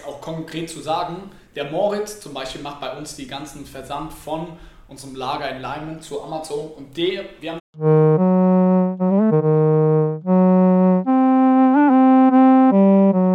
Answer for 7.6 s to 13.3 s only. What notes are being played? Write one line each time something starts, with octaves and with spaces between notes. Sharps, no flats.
D#3
F#3
F#3
G3
A3
D#3
D#3
F#3
C4
D4
C4
C4
G3
F#3